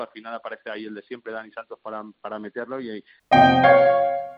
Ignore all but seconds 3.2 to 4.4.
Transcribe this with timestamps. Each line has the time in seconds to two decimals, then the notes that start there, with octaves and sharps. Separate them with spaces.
3.31 F2 C3 F3 D#5 G5
3.64 C#5 F5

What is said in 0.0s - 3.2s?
Al final aparece ahí el de siempre, Dani Santos, para, para meterlo y,